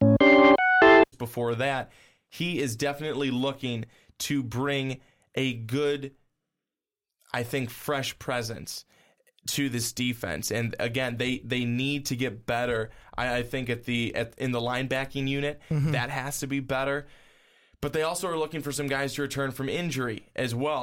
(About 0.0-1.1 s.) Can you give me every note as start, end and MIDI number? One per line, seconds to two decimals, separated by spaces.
0.01 0.16 45
0.01 0.16 61
0.20 0.55 61
0.20 0.55 62
0.20 0.55 67
0.20 0.55 84
0.58 0.81 78
0.82 1.03 64
0.82 1.03 67
0.82 1.03 69
0.82 1.03 81
0.82 1.03 84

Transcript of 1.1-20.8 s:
before that, he is definitely looking to bring a good, I think, fresh presence to this defense. And again, they they need to get better. I, I think at the at, in the linebacking unit, that has to be better. But they also are looking for some guys to return from injury as well.